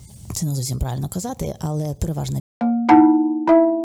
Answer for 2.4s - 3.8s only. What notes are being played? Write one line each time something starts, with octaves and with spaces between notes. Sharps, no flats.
A#3
D#4 E4 F#5 A5
E4 E5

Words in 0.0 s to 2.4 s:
Це не зовсім правильно казати, але переважна